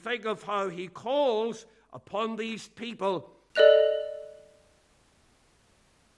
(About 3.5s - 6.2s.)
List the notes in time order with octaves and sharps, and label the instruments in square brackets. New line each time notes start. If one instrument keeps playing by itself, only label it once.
[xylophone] A4 D5 D#5 F#6 F7